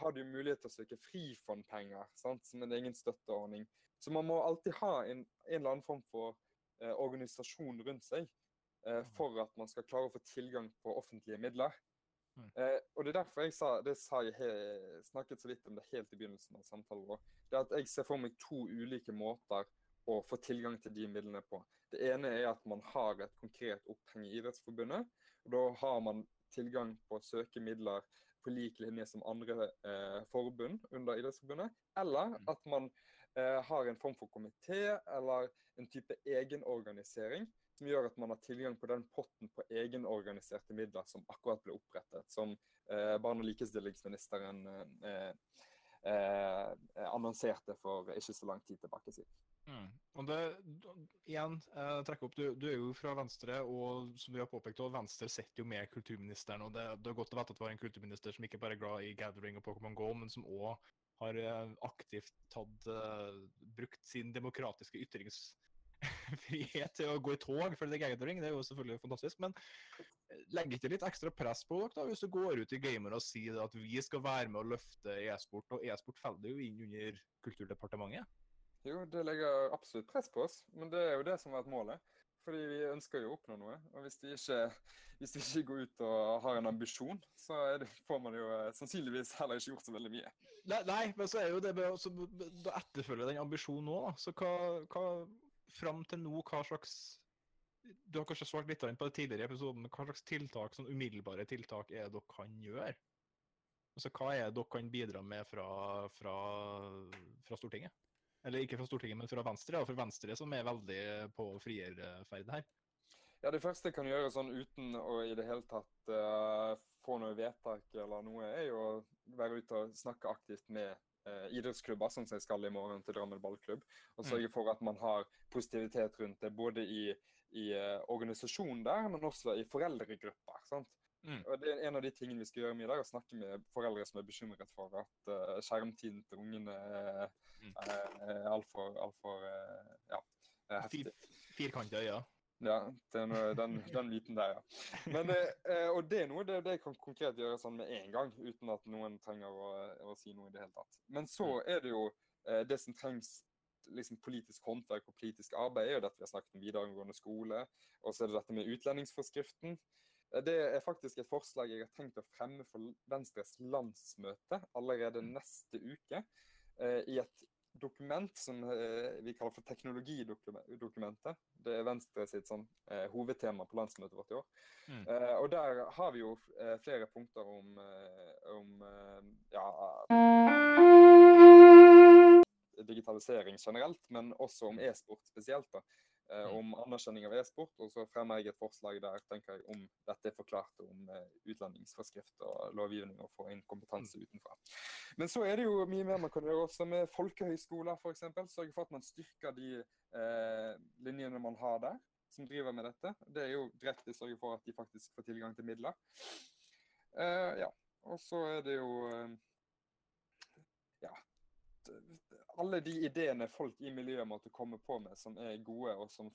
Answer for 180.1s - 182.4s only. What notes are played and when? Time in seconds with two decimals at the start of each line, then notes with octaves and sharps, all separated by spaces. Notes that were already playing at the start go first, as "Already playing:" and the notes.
Already playing: A#3
180.47 D4
180.77 F4
181.36 F4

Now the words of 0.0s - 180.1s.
har du mulighet til å søke frifondpenger, sant? som en egen støtteordning. Så man må alltid ha en, en eller annen form for eh, organisasjon rundt seg eh, for at man skal klare å få tilgang på offentlige midler. Mm. Eh, og det er derfor jeg sa, det sa jeg he, snakket så vidt om det helt i begynnelsen av samtalen vår. Det er at jeg ser for meg to ulike måter å få tilgang til de midlene på. Det ene er at man har et konkret oppheng i Idrettsforbundet. og Da har man tilgang på å søke midler på lik linje som andre eh, forbund under Idrettsforbundet. Eller Mm. at man eh, har en form for komité eller en type egenorganisering som gjør at man har tilgang på den potten på egenorganiserte midler som akkurat ble opprettet. Som eh, barne- og likestillingsministeren eh, eh, annonserte for ikke så lang tid tilbake siden. Mm. Og det, igjen, eh, trekke opp, du, du er jo fra Venstre, og som vi har påpekt, og Venstre sitter jo med kulturministeren. og det, det er godt å vite at vi har en kulturminister som ikke bare er glad i Gathering og Pokémon GO, men som òg har eh, aktivt tatt, uh, brukt sin demokratiske ytringsfrihet til å gå i tog for det Gathering. Det er jo selvfølgelig fantastisk. Men eh, legger ikke litt ekstra press på dere da, hvis du går ut i gamer og sier at vi skal være med å løfte e-sport, og e-sport faller jo inn under Kulturdepartementet? Jo, det legger absolutt press på oss, men det er jo det som har vært målet. Fordi vi ønsker jo å oppnå noe. Og hvis vi ikke, ikke går ut og har en ambisjon, så er det, får man jo eh, sannsynligvis heller ikke gjort så veldig mye. Nei, nei, men så er jo det også, Da etterfølger den ambisjonen òg, da. Så hva, hva Fram til nå, hva slags Du har kanskje svart litt på det tidligere i episoden, men hva slags tiltak, sånn umiddelbare tiltak er det dere kan gjøre? Altså, Hva er det dere kan bidra med fra, fra, fra Stortinget? Eller ikke fra Stortinget, men fra Venstre. For Venstre, som er veldig på frierferd her. Ja, Det første jeg kan gjøre sånn uten å i det hele tatt uh, få noe vedtak eller noe, er jo å være ute og snakke aktivt med eh, idrettsklubber, sånn som jeg skal i morgen til Drammen ballklubb. Og sørge for at man har positivitet rundt det, både i, i eh, organisasjonen der, men også i foreldregrupper. sant? Mm. Og det er En av de tingene vi skal gjøre mye der, er å snakke med foreldre som er bekymret for at uh, skjermtiden til ungene er, Mm. er, altfor alt eh, ja, eh, heftig. Fir, firkanta øyne. Ja, det den, den, den biten der, ja. Men, eh, og det er noe det, det kan konkret gjøre sånn med en gang, uten at noen trenger å, å si noe i det hele tatt. Men så er det jo eh, det som trengs liksom politisk håndverk og politisk arbeid, er jo dette vi har snakket om videregående skole. Og så er det dette med utlendingsforskriften. Eh, Det er faktisk et forslag jeg har tenkt å fremme for Venstres landsmøte allerede neste uke. eh, I et dokument som eh, vi kaller for teknologidokumentet. Det er Venstre sitt sånn, eh, hovedtema på landsmøtet vårt i år. Mm. Eh, og der har vi jo flere punkter om, om ja,